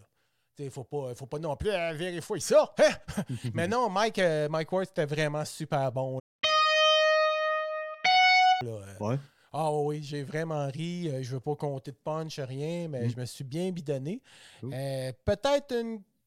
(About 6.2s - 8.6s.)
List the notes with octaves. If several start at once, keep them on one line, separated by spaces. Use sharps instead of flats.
D#5
F#5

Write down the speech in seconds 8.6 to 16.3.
Là. Ouais. Ah oui, j'ai vraiment ri. Euh, Je veux pas compter de punch, rien, mais Mm. je me suis bien bidonné. Cool. Euh, Peut-être une